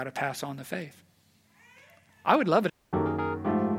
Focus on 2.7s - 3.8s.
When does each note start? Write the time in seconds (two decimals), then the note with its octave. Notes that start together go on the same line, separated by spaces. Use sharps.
2.93 F#2 D#3 F#3 A#3 G4 A4
3.06 G#4 A#4
3.18 G#4 A#4
3.45 G#2 F3 A3 F4 G4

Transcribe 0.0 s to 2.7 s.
to pass on the faith. I would love it